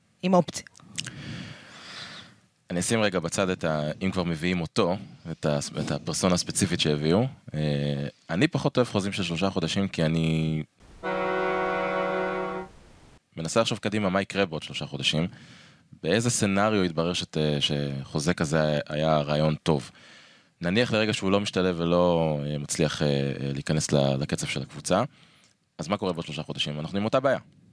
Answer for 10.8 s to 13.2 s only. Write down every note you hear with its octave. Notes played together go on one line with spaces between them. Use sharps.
D#3 E3 F#3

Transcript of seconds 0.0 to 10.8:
עם אופציה. אני אשים רגע בצד את ה... אם כבר מביאים אותו, את, ה... את הפרסונה הספציפית שהביאו. אה, אני פחות אוהב חוזים של שלושה חודשים, כי אני